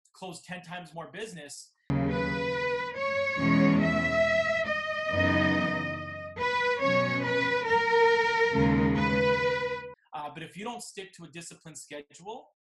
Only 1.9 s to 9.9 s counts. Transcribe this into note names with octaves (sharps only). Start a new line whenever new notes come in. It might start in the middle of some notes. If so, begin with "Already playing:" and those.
Already playing: D#2 C#3 F#3
B4
C#5
E2 B2 G#3 C#4
E5
D#5
F#2 C#3 E3 B3 D#4
B4
B2 F#3 C#4 C#5
B4
A#4
D#2 C#3 G#3
B4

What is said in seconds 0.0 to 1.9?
close 10 times more business.